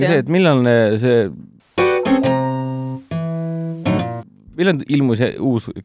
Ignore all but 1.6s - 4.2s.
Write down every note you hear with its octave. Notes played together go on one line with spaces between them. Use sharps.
F#4 G4 B4 D5 F#5 G5
C4 C#4 G#4 A4
C3 D5 A#5
E3
A2 D3 F#3 D#4
A#2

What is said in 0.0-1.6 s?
ka see, et millal see,